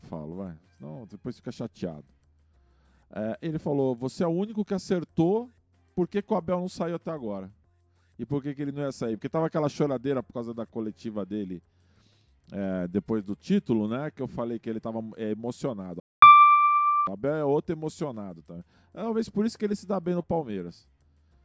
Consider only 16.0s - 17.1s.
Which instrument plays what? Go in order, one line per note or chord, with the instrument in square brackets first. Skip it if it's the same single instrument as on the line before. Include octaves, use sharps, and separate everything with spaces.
[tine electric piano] D6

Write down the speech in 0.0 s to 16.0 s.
falo, vai. Senão depois fica chateado. É, ele falou: Você é o único que acertou, por que, que o Abel não saiu até agora? E por que, que ele não ia sair? Porque tava aquela choradeira por causa da coletiva dele é, depois do título, né? Que eu falei que ele tava é, emocionado.